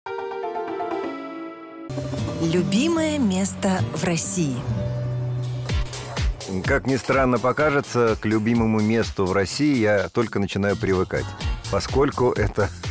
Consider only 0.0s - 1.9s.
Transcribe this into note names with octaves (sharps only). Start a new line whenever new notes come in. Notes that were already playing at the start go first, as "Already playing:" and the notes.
G4 A#4
G4 A#4
G4 A#4
F4 A4
F4 A4
E4 G4
F4 A4
E4 G4
C#4 E4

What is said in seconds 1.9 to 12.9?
Любимое место в России. Как ни странно покажется, к любимому месту в России я только начинаю привыкать, поскольку это